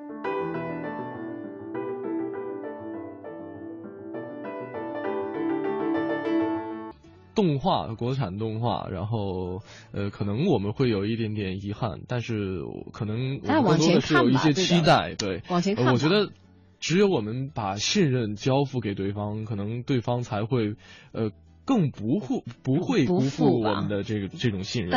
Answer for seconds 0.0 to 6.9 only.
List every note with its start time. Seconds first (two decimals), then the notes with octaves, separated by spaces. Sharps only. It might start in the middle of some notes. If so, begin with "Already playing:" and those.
Already playing: D4
0.09 A3
0.24 E3 G4 B4
0.39 E2
0.54 B2 B4 E5
0.69 D4
0.83 A3 A4 D5
0.98 B2
1.13 A2
1.28 D4
1.44 G3
1.59 A2
1.74 B2 G4 B4
1.88 B3 G4
2.03 G3 E4 A4
2.19 B2 G4
2.34 A2 G4 B4
2.49 D4
2.63 A3 A4 D5
2.79 A2
2.93 G2 B4 E5
3.10 B3
3.24 E3 A4 D5
3.39 G2
3.54 A2
3.69 B3
3.84 G3
3.99 A2
4.14 B2 A4 D5
4.29 D4
4.44 G3 B4 E5
4.60 B2
4.74 A2 A4 D5
4.89 D4
4.95 D5
5.04 A3 G4 B4
5.20 A2
5.34 D3 E4 A4
5.49 D4 G4
5.64 A3 G4
5.79 D3 E4 A4
5.94 A2 A4 D5
6.09 D4 A4 D5
6.24 A3 E4 A4
6.39 A2 E4 A4
6.54 A2
6.70 A3